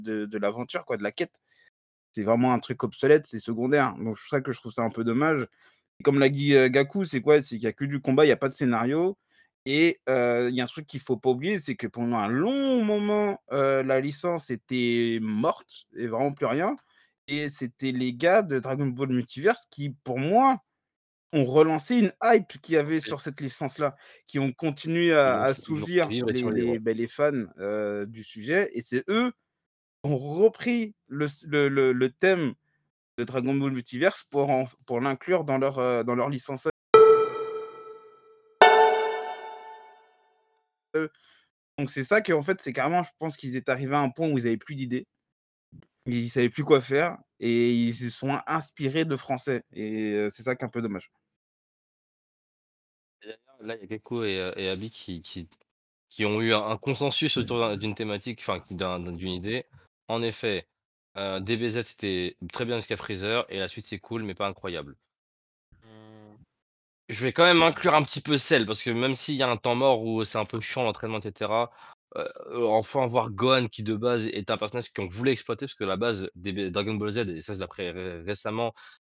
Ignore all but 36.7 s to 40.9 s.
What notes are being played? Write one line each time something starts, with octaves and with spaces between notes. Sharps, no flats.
A4
A4 F#5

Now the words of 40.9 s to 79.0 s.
eux. Donc c'est ça qu'en fait, c'est carrément je pense qu'ils étaient arrivés à un point où ils avaient plus d'idées. Ils savaient plus quoi faire et ils se sont inspirés de français et heu, c'est ça qui est un peu dommage. Là, il y a Gakou et heu, et Abi qui qui qui ont eu un consensus autour d'un d'une thématique, enfin d'une idée. En effet, DBZ c'était très bien jusqu'à Freezer et la suite c'est cool mais pas incroyable. Je vais quand même inclure un petit peu Cell parce que même s'il y a un temps mort où c'est un peu chiant l'entraînement et cetera, heu, enfin voir Gohan qui de base est un personnage qu'on voulait exploiter parce que la base Dragon Ball Z et ça je l'ai appris ré récemment,